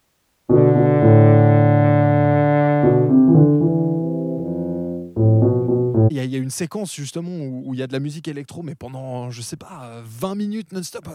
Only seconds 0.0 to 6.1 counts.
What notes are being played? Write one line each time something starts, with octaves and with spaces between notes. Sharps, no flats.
B2 D3
B2
A2
B2
C3
E3
D3
D3 E3
C3
F2
F2 A2
B2
B2
A2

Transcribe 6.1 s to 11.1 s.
Il y, a, il y a une séquence justement où, il y a de la musique électro, mais pendant, je sais pas, euh, 20 minutes non-stop.